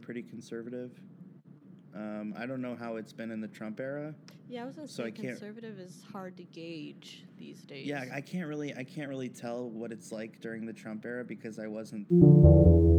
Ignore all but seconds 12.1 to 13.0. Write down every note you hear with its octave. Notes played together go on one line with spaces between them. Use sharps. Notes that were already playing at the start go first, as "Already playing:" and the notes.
Already playing: F3
D3
E2
E2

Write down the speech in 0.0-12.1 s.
pretty conservative. Um, I don't know how it's been in the Trump era. Yeah, I was gonna So say I can't- conservative is hard to gauge these days. Yeah, I can't really I can't really tell what it's like during the Trump era because I wasn't